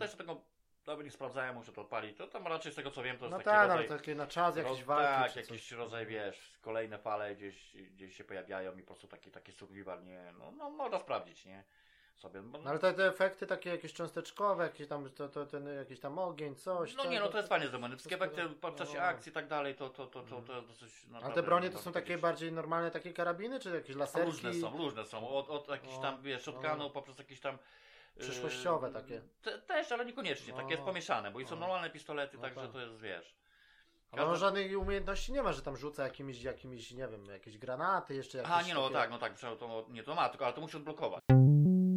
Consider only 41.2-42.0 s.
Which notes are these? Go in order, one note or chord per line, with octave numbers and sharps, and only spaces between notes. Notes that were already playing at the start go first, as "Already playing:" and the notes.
C3
D3
F#3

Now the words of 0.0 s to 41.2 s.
to jeszcze tego nawet nie sprawdzałem, muszę to odpalić. To tam raczej z tego co wiem, to jest No taki tak, rodzaj... ale takie na czas jakieś roz- walki Tak, jakiś coś. rodzaj, wiesz, kolejne fale gdzieś, gdzieś się pojawiają i po prostu taki, taki survival, nie? No, no można sprawdzić, nie? Sobie. Bo, No ale te, te efekty takie jakieś cząsteczkowe, jakieś tam, to, to, ten, jakiś tam ogień, coś. No nie, no to jest fajnie zrobione. Wszystkie efekty czasie no. akcji i tak dalej, to, to, to, to, to jest dosyć A te bronie to są takie bardziej normalne takie karabiny, czy jakieś laserki? Różne są, różne są. Od, od jakichś tam, wiesz, shotgunów poprzez jakieś tam... yy, Przyszłościowe takie. Te, też, ale niekoniecznie. Takie jest pomieszane, bo i są No. normalne pistolety, No także tak. to jest, wiesz... Ale on żadnej umiejętności nie ma, że tam rzuca jakimiś, jakimiś nie wiem, jakieś granaty, jeszcze jakieś Aha, nie no, takie... tak, no tak, to, nie, to ma, tylko, ale to musi odblokować.